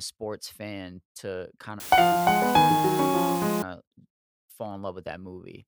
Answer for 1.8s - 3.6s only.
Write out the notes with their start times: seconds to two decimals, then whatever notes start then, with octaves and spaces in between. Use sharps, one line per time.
1.92 F#5
1.98 F3 F5
2.12 F3
2.27 G#3 F#5
2.42 B3
2.55 D#3 G#5
2.71 D#3
2.84 F#3
2.99 C#4
3.14 F3
3.28 F3
3.42 G#3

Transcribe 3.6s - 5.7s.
of fall in love with that movie.